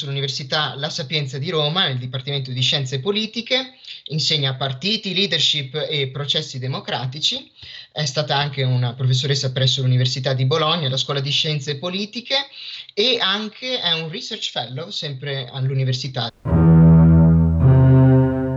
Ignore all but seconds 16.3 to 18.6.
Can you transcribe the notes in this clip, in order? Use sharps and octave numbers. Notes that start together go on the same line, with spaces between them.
E2
C3